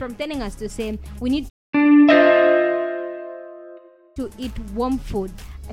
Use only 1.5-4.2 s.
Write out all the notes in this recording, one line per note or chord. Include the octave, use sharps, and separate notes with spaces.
D4
F4 C5 D#5 E5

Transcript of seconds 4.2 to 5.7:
to eat warm food. I